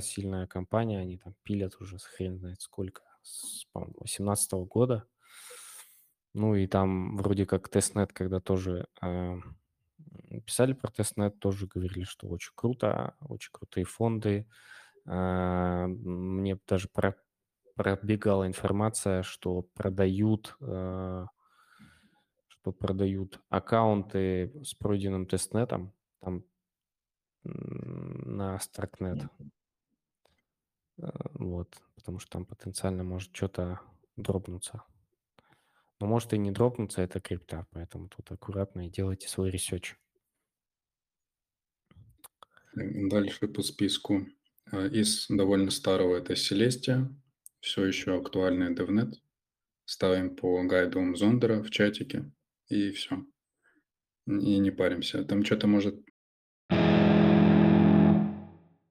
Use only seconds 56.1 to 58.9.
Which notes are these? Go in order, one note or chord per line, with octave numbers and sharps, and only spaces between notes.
F#2 E3 G#3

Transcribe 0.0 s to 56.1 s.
сильная компания, они там пилят уже с хрен знает сколько, с, по-моему, 2018 года. Ну и там вроде как testnet, когда тоже э, писали про testnet, тоже говорили, что очень круто, очень крутые фонды. Э, мне даже про, пробегала информация, что продают, что продают аккаунты с пройденным testnet ом, там на Starknet. Э, Вот, потому что там потенциально может что-то дропнуться. Но может и не дропнуться, это крипта, поэтому тут аккуратно и делайте свой research. Дальше по списку. А, из довольно старого это Celestia, все еще актуальный DevNet. Ставим по гайду Зондера в чатике, и все. И не паримся. Там что-то может,